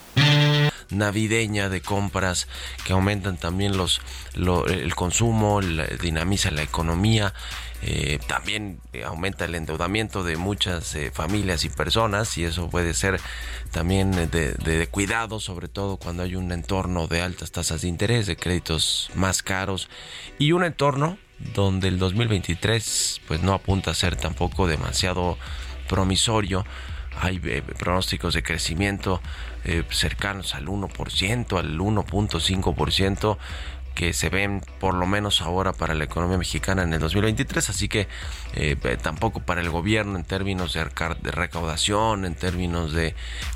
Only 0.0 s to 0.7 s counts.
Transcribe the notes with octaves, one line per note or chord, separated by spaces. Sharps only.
C#3
D3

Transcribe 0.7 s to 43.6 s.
navideña de compras que aumentan también los, lo- el consumo, dinamiza la economía. eh, también aumenta el endeudamiento de muchas eh, familias y personas y eso puede ser también de, de cuidado, sobre todo cuando hay un entorno de altas tasas de interés, de créditos más caros y un entorno donde el 2023 pues no apunta a ser tampoco demasiado promisorio. Hay eh, pronósticos de crecimiento eh, cercanos al 1%, al 1.5% que se ven por lo menos ahora para la economía mexicana en el 2023, así que eh, tampoco para el gobierno en términos de, reca- de recaudación, en términos de